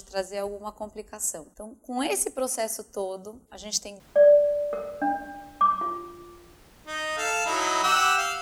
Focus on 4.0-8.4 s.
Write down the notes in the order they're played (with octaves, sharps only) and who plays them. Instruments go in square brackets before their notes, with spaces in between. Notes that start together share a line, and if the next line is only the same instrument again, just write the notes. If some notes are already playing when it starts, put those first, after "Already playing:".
[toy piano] D5
A#4
D4
D6
F4
[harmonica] D#4
A4 F5
F#3 D#4 E4
G4 F#5 E6
F5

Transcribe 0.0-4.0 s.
trazer alguma complicação. Então, com esse processo todo, a gente tem